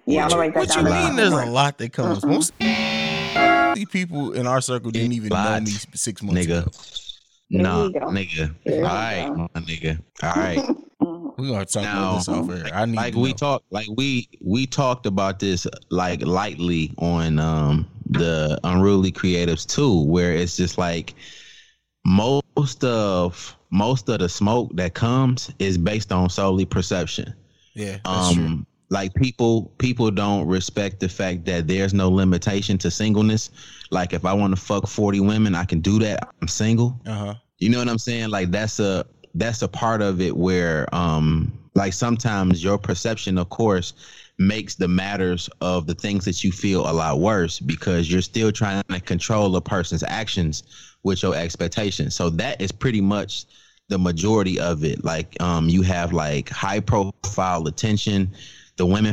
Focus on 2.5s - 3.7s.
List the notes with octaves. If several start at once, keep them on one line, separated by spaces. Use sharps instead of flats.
A3 G4 C#5
C#4 E4 F5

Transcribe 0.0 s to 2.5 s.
Yeah, I'm what you, write that what down. you mean? There's a lot that comes. Mhm. Most